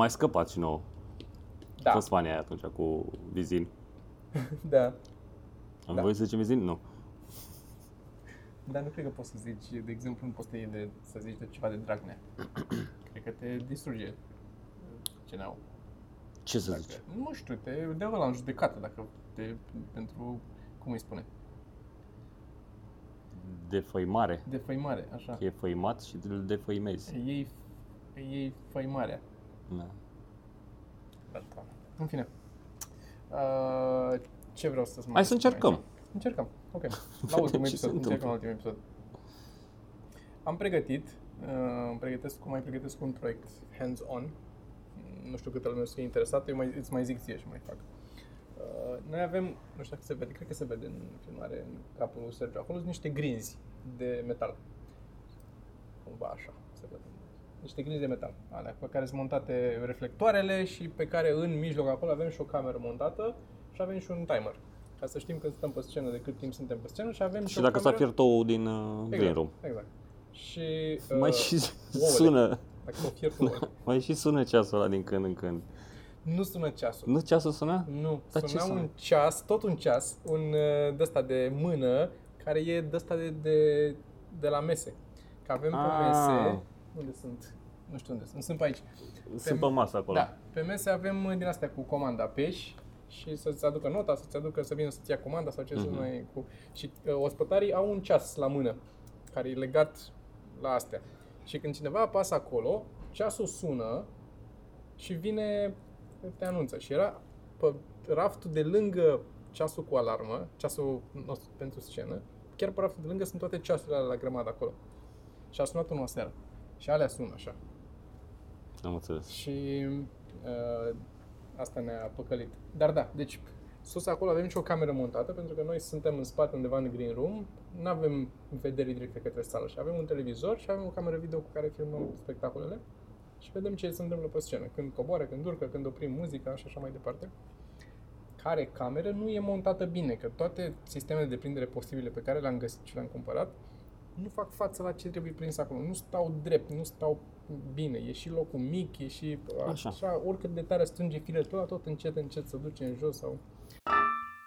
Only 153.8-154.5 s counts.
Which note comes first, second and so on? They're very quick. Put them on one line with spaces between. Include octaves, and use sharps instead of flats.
E6 D6 A6